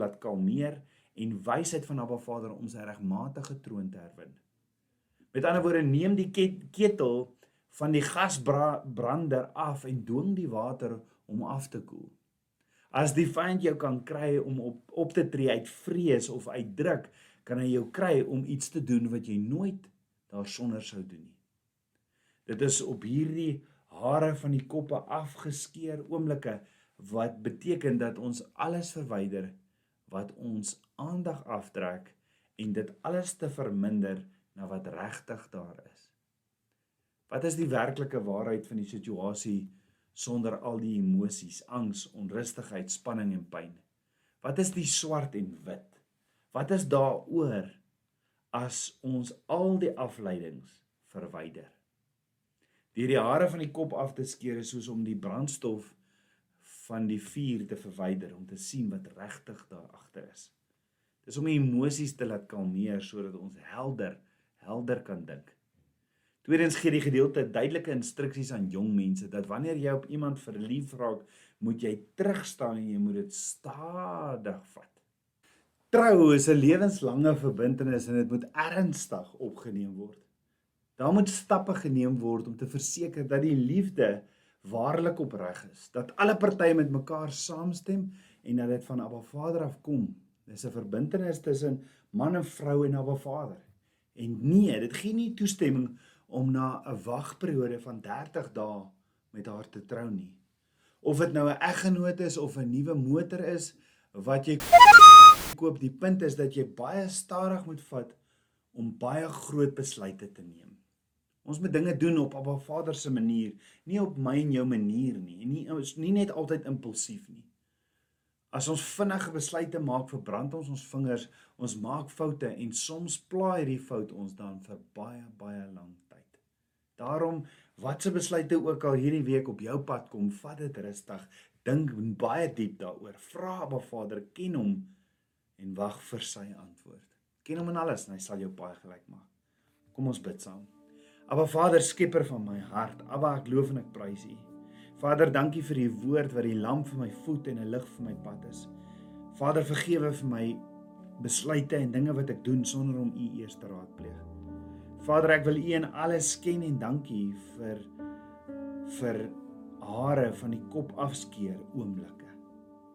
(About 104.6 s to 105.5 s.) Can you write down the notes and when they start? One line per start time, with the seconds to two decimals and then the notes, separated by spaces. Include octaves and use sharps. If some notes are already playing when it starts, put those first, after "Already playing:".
104.73 F5
104.79 B5
104.86 G#5
104.93 F6
105.00 D#6